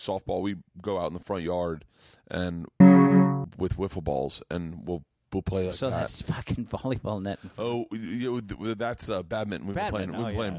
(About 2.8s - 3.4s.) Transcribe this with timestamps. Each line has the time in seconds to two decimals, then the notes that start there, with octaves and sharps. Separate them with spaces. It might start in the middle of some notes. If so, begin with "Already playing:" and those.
Already playing: C#3 F#3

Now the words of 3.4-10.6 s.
with wiffle balls, and we'll we'll play like so that. that's fucking volleyball net. Oh, you that's uh, badminton. We've been playing. We've oh, been playing yeah.